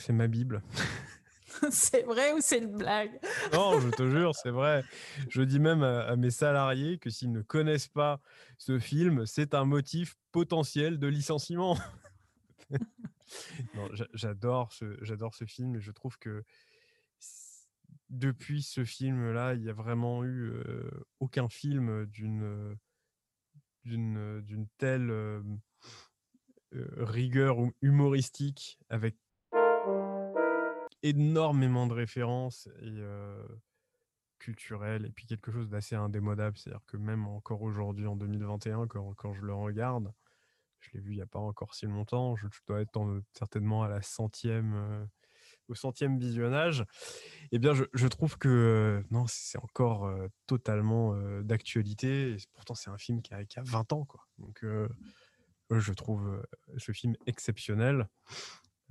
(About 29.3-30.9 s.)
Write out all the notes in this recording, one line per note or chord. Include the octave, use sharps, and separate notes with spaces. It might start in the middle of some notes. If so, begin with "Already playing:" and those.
A3 D#4 F4 A#4
G3
D#4 E4 A#4 B4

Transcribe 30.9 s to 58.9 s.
énormément de références et culturelles et puis quelque chose d'assez indémodable. C'est-à-dire que même encore aujourd'hui, en 2021, quand, quand je le regarde, je l'ai vu il n'y a pas encore si longtemps, je, dois être certainement à la centième au centième visionnage, eh bien, je, trouve que non, c'est encore totalement d'actualité. Et pourtant, c'est un film qui a, qui a, 20 ans, quoi. Donc, je trouve ce film exceptionnel.